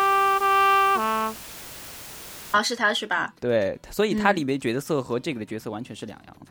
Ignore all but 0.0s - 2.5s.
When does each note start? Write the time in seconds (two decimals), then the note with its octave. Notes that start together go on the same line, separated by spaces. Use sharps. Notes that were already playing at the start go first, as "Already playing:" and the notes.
Already playing: G4
0.41 G4
0.98 A3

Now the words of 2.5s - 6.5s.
啊，是他是吧？对，所以他嗯里面角色和这个的角色完全是两样，